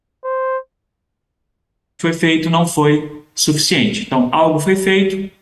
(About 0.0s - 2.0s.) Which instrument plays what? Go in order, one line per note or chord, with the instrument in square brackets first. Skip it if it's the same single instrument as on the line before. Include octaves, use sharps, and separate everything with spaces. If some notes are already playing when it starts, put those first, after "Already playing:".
[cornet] C5